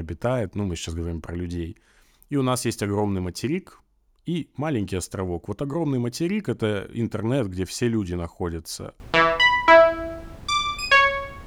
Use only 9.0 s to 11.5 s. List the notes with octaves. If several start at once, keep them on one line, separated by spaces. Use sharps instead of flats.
E3
B5
E4
D6
D#7
C#5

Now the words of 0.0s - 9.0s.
обитает, ну, мы сейчас говорим про людей. И у нас есть огромный материк и маленький островок. Вот огромный материк— это интернет, где все люди находятся,